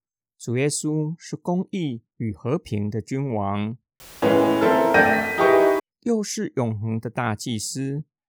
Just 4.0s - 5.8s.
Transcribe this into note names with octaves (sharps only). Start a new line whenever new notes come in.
A2 E3 G#3 B3 C#4
C4 E4 A4 A#4
A3 D4 G5 G6 A#6 D#7
B6
D#4 E4 G4 G#4 B4 C#6